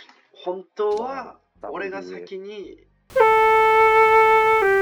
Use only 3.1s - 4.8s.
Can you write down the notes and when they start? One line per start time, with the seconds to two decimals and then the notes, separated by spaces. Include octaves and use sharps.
3.15 C5
3.20 A4
4.61 G4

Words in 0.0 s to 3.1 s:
本当は、俺が先に、